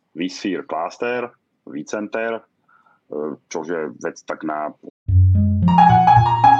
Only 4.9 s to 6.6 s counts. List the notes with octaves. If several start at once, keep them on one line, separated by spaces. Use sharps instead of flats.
F#2
G#3
F3
A#5
G#5
A#2 F#5
G#5
A#2
A#5
C#4 G#5